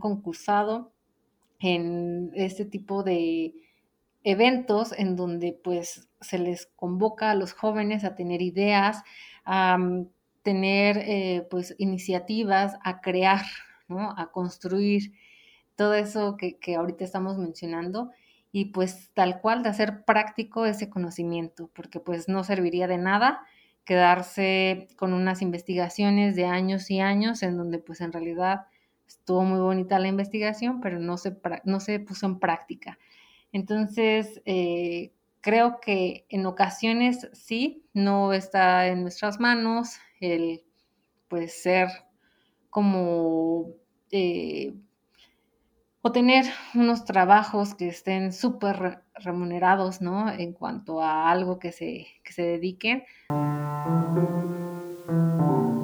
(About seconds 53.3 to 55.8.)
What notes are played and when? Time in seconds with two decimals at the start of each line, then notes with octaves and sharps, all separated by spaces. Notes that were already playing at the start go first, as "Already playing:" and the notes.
Already playing: D3
53.85 E3
54.01 E3
54.16 F3
55.08 E3
55.39 D3
55.49 C3
55.55 A#2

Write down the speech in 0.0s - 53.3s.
concursado en este tipo de eventos en donde pues se les convoca a los jóvenes a tener ideas, a tener eh, pues iniciativas, a crear, ¿no? a construir todo eso que, que ahorita estamos mencionando y pues tal cual de hacer práctico ese conocimiento, porque pues no serviría de nada quedarse con unas investigaciones de años y años en donde pues en realidad estuvo muy bonita la investigación, pero no se, no se puso en práctica. Entonces, eh, creo que en ocasiones sí, no está en nuestras manos el pues ser como eh, o tener unos trabajos que estén súper remunerados, ¿no? En cuanto a algo que se, que se dediquen,